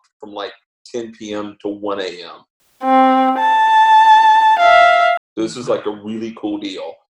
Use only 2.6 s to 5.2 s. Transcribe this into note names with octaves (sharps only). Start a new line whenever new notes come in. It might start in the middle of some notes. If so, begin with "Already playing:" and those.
C4
A5
E5 F5